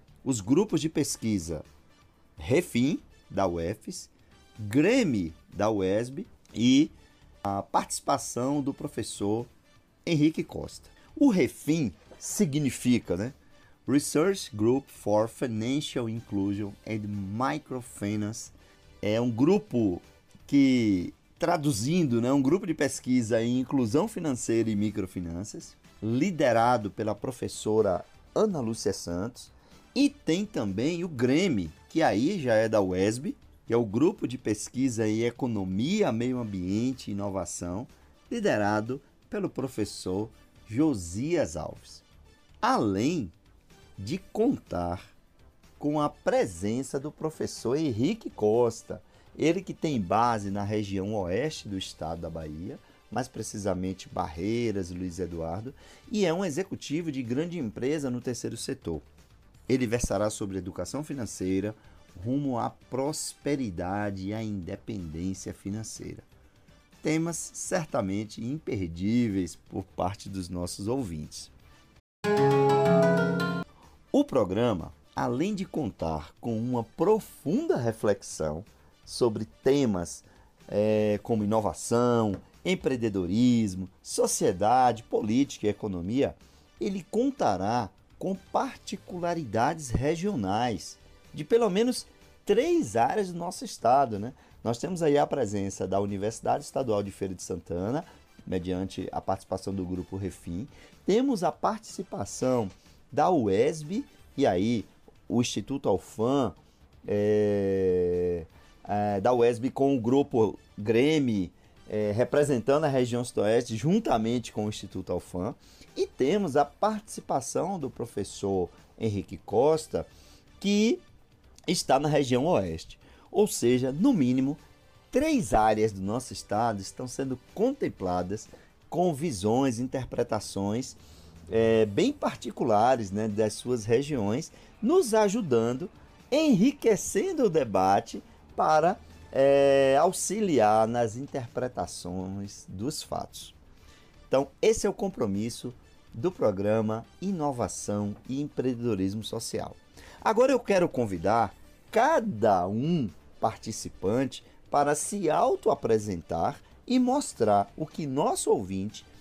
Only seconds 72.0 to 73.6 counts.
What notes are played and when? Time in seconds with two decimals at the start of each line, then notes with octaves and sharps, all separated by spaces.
72.24 G#3
72.37 C#3
72.51 C#4
72.69 E4
72.85 F2
73.02 B4
73.17 A#4
73.40 F4